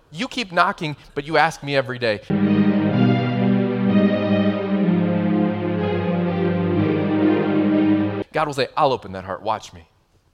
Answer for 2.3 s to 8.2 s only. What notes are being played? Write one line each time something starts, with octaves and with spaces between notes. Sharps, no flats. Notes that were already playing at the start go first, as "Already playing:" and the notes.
Already playing: G#2 D#3 G3
D#5
B2 G3 F5
G#2 G3 D#5
G#2 F3
G2 F3 G#4
G4
G#2 D#3 G3 G4
F4
G#2 G3 D#4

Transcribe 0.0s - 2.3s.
You keep knocking, but you ask me every day.